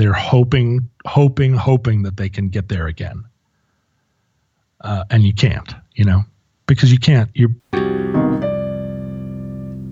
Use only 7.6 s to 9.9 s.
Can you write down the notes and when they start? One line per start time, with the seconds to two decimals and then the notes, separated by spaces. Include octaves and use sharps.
7.73 C2 F2 F#4 G4
8.14 G#1 B2 D#3
8.42 D5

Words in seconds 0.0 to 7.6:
they're hoping, hoping, hoping that they can get there again. Uh, and you can't, you know, because you can't, you